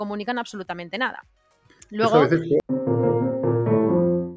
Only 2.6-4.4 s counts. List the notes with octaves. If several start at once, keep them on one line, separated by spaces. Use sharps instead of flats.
C3 C4
A#2 A#3
C4
A#2 A#3
C3 C4
A#2 A#3
A2 A3
G3
F2 F3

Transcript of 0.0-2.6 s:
comunican absolutamente nada. Luego,